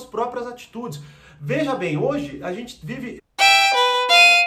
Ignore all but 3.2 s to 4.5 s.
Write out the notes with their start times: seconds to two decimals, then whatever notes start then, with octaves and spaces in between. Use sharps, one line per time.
3.39 E5 G5
3.74 B4
4.09 F5 D#7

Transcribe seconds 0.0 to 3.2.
próprias atitudes. Veja bem, hoje a gente vive,